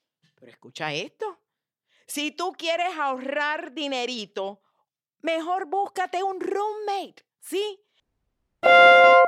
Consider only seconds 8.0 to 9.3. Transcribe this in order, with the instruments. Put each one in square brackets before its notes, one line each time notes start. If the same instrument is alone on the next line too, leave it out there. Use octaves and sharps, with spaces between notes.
[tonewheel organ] C5 [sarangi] F5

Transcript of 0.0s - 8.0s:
Pero escucha esto. Si tú quieres ahorrar dinerito, mejor búscate un roommate, ¿sí?